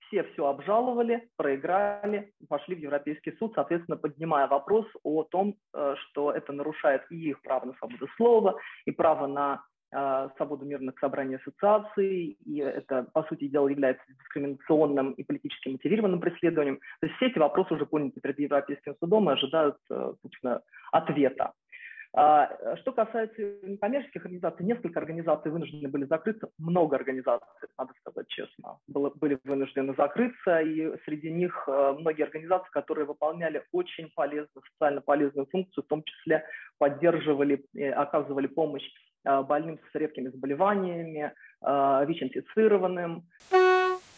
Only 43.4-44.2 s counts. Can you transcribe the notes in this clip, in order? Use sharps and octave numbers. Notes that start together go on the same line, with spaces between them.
F#4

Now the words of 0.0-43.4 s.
все все обжаловали, проиграли, пошли в Европейский суд, соответственно, поднимая вопрос о том, э, что это нарушает и их право на свободу слова, и право на свободу мирных собраний ассоциаций, и это, по сути дела, является дискриминационным и политически мотивированным преследованием. То есть все эти вопросы уже поняты перед Европейским судом и ожидают, э, собственно, ответа. А, что касается некоммерческих организаций, несколько организаций вынуждены были закрыться, много организаций, надо сказать честно, было, были вынуждены закрыться, и среди них э, многие организации, которые выполняли очень полезную, социально полезную функцию, в том числе поддерживали, оказывали помощь э, больным с редкими заболеваниями, э, ВИЧ-инфицированным,